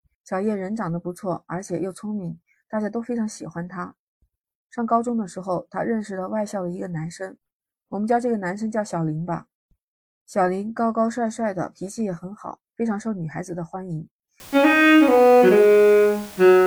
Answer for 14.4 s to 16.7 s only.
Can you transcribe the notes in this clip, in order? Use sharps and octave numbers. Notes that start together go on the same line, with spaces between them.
C#4
D#4
C#4
B3
F#3
G#3
F#3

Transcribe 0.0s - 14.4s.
小叶人长得不错，而且又聪明，大家都非常喜欢她。上高中的时候，她认识了外校的一个男生，我们叫这个男生叫小林吧。小林高高帅帅的，脾气也很好，非常受女孩子的欢迎。